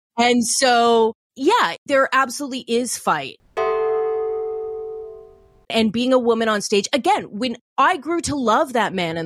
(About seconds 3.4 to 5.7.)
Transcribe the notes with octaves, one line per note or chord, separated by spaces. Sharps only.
G4 A4 E5 F#5 C6 D#6